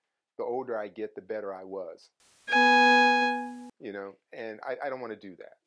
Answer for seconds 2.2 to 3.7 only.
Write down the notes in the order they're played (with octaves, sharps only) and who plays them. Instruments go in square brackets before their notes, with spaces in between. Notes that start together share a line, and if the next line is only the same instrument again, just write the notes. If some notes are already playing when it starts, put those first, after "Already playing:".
[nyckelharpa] B3 G#5